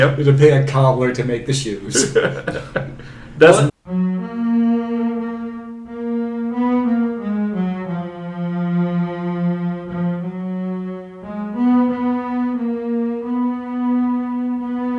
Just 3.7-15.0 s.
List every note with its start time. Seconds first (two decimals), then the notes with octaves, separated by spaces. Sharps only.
3.86 F#3
4.20 A#3
5.20 A#3
5.87 A#3
6.54 B3
6.87 A#3
7.20 G#3
7.55 F#3
7.88 F3
9.89 F3
10.23 F#3
11.24 G#3
11.57 B3
11.91 B3
12.58 A#3
13.25 B3
14.60 B3